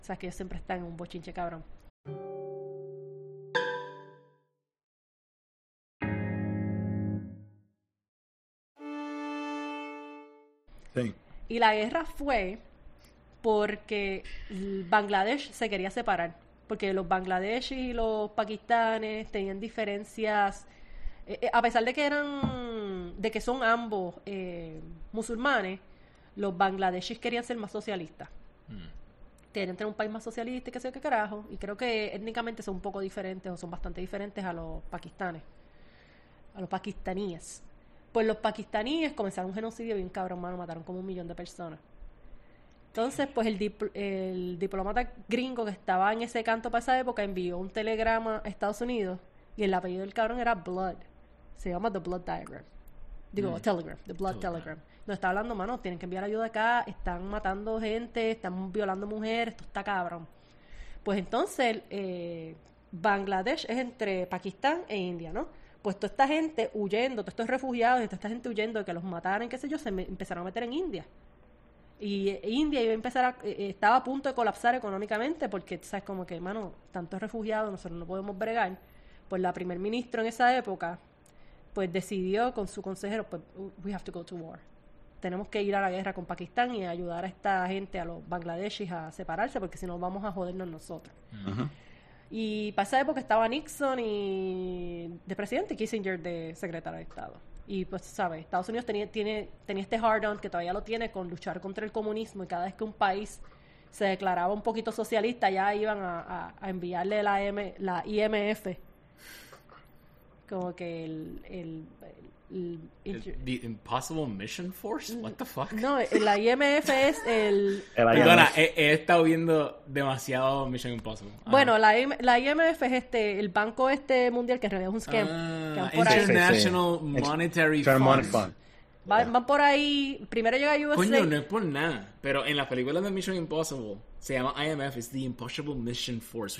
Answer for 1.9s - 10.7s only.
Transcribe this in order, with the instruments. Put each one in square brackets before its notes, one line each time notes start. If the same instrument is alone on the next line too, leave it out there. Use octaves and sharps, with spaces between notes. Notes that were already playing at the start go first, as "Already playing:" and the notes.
[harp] D3 F#3 G4
[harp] D4 A4 [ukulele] B4 [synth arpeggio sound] A5 G6 G#6
[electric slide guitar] F2 G#2 F#3 D#4 G#4
[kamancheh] D4 A4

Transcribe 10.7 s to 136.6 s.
Sí. Y la guerra fue porque Bangladesh se quería separar. Porque los bangladeshis y los pakistanes tenían diferencias. Eh, eh, a pesar de que eran. de que son ambos eh, musulmanes, los bangladeshis querían ser más socialistas. Mm. Querían tener un país más socialista y qué sé yo qué carajo. Y creo que étnicamente son un poco diferentes o son bastante diferentes a los pakistanes. A los pakistaníes. Pues los pakistaníes comenzaron un genocidio bien cabrón, mano. Mataron como un millón de personas. Entonces, pues el, dipl- el diplomata gringo que estaba en ese canto para esa época envió un telegrama a Estados Unidos y el apellido del cabrón era Blood. Se llama The Blood Diagram. Digo, Mm. Telegram, The Blood Telegram. Telegram. Nos está hablando, mano, tienen que enviar ayuda acá, están matando gente, están violando mujeres, esto está cabrón. Pues entonces, eh, Bangladesh es entre Pakistán e India, ¿no? pues toda esta gente huyendo, todos estos refugiados y toda esta gente huyendo de que los mataran, qué sé yo, se me- empezaron a meter en India. Y eh, India iba a empezar a, eh, eh, estaba a punto de colapsar económicamente porque, sabes, como que, mano, tantos refugiados, nosotros no podemos bregar. Pues la primer ministro en esa época, pues decidió con su consejero, pues, we have to go to war. Tenemos que ir a la guerra con Pakistán y ayudar a esta gente, a los bangladeshis, a separarse porque si no vamos a jodernos nosotros. Y para esa época estaba Nixon y de presidente y Kissinger de secretario de Estado. Y pues, ¿sabes? Estados Unidos tenía, tiene, tenía este hard-on que todavía lo tiene con luchar contra el comunismo y cada vez que un país se declaraba un poquito socialista ya iban a, a- a enviarle la, M, la IMF. Como que el... el, el- el- The Impossible Mission Force? What the fuck? no, la IMF es el... El Perdona, he, he estado viendo demasiado Mission Impossible. Ajá. Bueno, la, la IMF es este el banco este mundial que en realidad es un scam. Ah. International Sí, sí, sí. Monetary Fund. Van, van por ahí, primero llega USA. Coño, no es por nada. Pero en las películas de Mission Impossible se llama IMF, es The Impossible Mission Force,